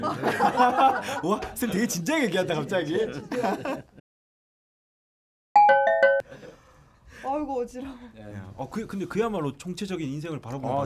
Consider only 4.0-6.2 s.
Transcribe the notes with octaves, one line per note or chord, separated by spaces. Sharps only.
G#5
C#5
E5
C#5